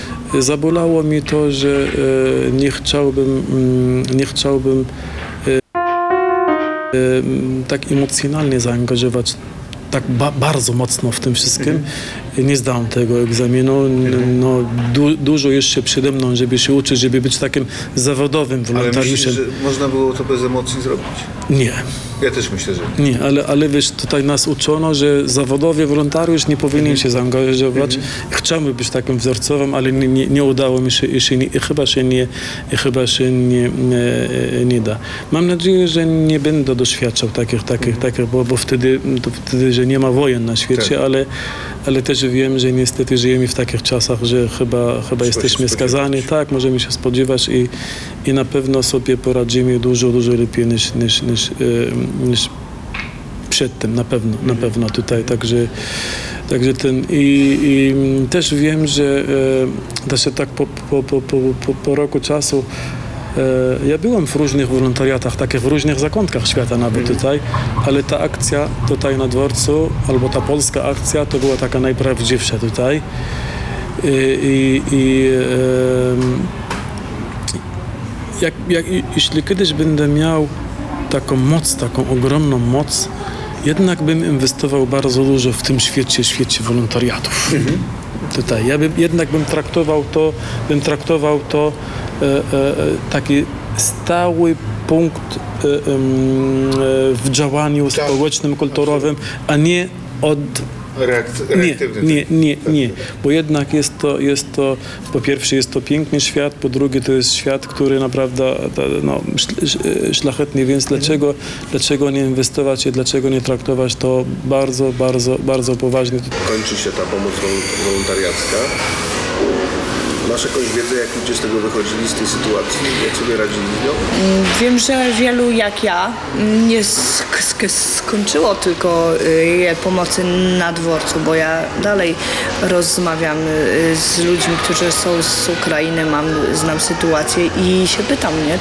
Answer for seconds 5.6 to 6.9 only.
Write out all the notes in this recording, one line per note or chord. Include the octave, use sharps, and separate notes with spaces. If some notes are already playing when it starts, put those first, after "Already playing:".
F4
F#4
F4
D#4